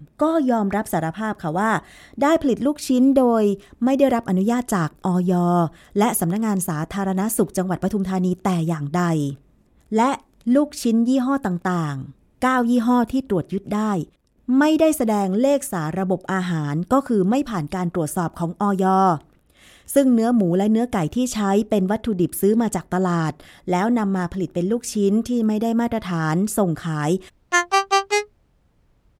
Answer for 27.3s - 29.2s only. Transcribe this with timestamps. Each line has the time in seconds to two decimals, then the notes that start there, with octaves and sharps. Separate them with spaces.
27.53 F4
27.73 G4
27.92 G4
28.12 G#4